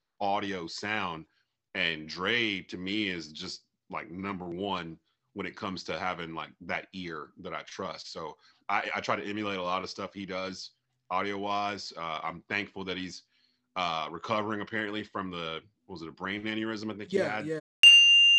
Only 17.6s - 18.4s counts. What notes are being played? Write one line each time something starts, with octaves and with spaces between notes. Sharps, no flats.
F7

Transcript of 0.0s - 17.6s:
audio sound. And Dre to me is just like number one when it comes to having like that ear that I trust. So I, I try to emulate a lot of stuff he does audio wise. Uh, I'm thankful that he's uh, recovering apparently from the was it a brain aneurysm I think he had yeah,